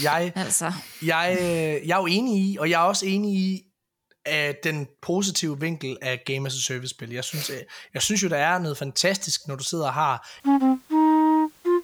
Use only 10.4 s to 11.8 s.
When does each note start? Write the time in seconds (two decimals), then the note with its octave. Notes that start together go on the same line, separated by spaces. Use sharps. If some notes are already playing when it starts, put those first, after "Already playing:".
10.45 C#4
10.60 C4
10.91 D#4
11.65 F4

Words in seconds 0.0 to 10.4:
Jeg, Altså, jeg, øh, jeg er jo enig i, og jeg er også enig i, at den positive vinkel af Game as a Service spil. Jeg synes, øh, jeg synes jo, der er noget fantastisk, når du sidder og har